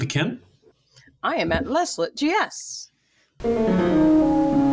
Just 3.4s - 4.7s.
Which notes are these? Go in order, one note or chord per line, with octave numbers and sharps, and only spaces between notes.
A#3
A3
F#3
F3
D#3 D#4
C#4
C#3